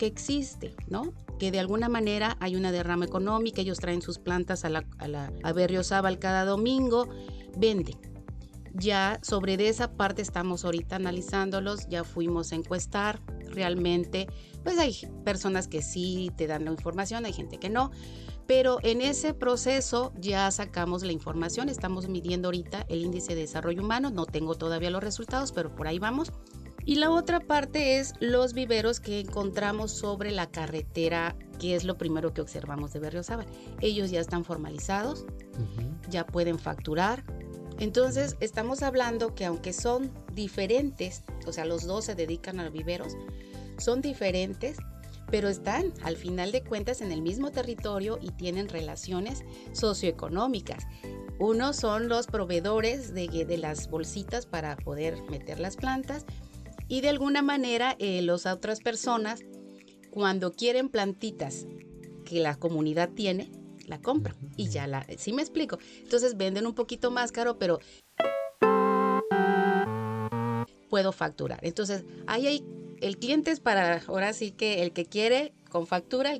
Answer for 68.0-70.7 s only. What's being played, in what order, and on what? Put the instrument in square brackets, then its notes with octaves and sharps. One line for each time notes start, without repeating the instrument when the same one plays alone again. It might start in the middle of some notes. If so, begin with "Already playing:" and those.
[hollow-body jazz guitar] C#5 E5
[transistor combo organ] G3 C4 [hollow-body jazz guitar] A4
[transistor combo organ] F#3 G3 G4
A2
A#2